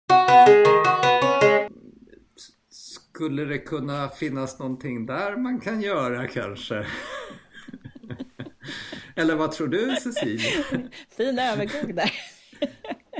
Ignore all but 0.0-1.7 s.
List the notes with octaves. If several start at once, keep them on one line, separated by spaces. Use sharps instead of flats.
F#4
B3
G#3
D#3
F#4
B3
C#4
G#3